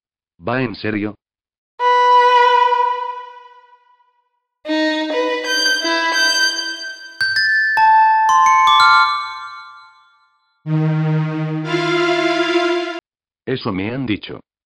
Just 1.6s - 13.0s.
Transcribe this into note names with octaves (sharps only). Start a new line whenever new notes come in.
B4
D#4
B4
G6
E4
G6
G6
A6
A5
C6
C#7
D6
F6
D#3
E4 F4 F5